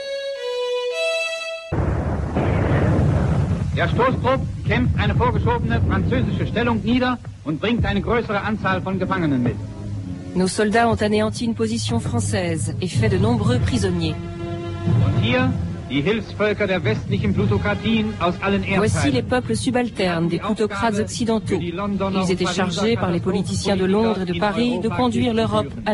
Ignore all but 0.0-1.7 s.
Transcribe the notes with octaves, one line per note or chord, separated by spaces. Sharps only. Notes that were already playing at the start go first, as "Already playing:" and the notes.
Already playing: C#5
B4
E5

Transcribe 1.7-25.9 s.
Der Stoßtrupp kämpft eine vorgeschobene französische Stellung nieder und bringt eine größere Anzahl von Gefangenen mit. Nos soldats ont anéanti une position française et fait de nombreux prisonniers. Voici les peuples subalternes des plutocrates occidentaux. Ils étaient chargés par les politiciens de Londres et de Paris de conduire l'Europe à